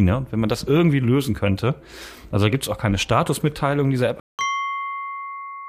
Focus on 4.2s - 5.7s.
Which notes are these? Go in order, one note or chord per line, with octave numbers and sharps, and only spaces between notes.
C#6 C7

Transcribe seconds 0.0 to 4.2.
Ne? Und wenn man das irgendwie lösen könnte, also da gibt es auch keine Statusmitteilung dieser App.